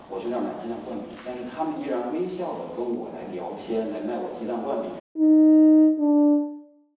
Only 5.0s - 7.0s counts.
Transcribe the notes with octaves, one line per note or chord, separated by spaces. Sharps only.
D#4
D4